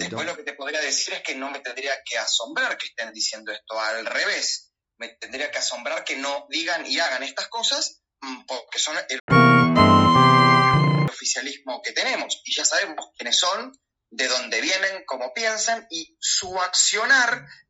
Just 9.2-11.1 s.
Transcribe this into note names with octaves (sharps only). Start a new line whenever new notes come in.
C3 E3 A#3 B3 A#4 C#6
G2 A3 C4 D#5 C6
C3 G4
D3 F3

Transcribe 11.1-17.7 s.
oficialismo que tenemos. Y ya sabemos quiénes son, de dónde vienen, cómo piensan y su accionar